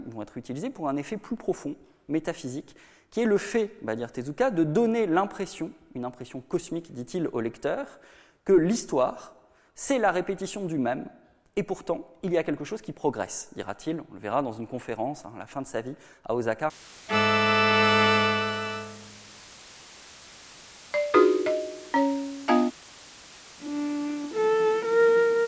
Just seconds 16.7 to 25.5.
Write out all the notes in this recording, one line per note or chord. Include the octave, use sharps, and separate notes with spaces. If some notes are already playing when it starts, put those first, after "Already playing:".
G#2 A4 E5 D6 E6 F#6
D5
D4 D#4 F4 F#4 G#4 B4
D#5
C#4 C#5
B3 D4 F4 D#5 F5 A5
D4
A4
A#4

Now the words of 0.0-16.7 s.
vont être utilisés pour un effet plus profond, métaphysique, qui est le fait, va dire Tezuka, de donner l'impression, une impression cosmique, dit-il au lecteur, que l'histoire, c'est la répétition du même, et pourtant, il y a quelque chose qui progresse, dira-t-il. On le verra dans une conférence hein, à la fin de sa vie à Osaka